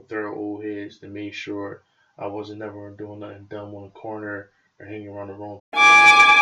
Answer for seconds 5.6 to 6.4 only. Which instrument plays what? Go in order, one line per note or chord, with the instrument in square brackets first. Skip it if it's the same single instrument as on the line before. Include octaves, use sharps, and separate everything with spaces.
[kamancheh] G#5 D6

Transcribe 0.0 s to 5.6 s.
thorough old heads that made sure I wasn't never doing nothing dumb on the corner or hanging around the wrong